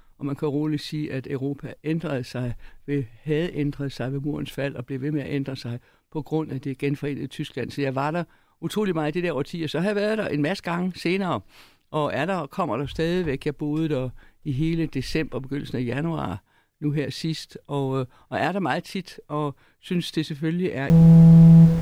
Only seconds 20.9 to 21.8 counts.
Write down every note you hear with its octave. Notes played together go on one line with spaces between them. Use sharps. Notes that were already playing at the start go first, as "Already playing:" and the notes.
Already playing: E3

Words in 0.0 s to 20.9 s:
Og man kan roligt sige, at Europa ændrede sig, ved, havde ændret sig ved murens fald og blev ved med at ændre sig på grund af det genforenede Tyskland. Så jeg var der utrolig meget i det der årti, så har jeg været der en masse gange senere. Og er der, kommer der stadigvæk. Jeg boede der i hele december, begyndelsen af januar, nu her sidst, og, øh, og er der meget tit, og synes det selvfølgelig er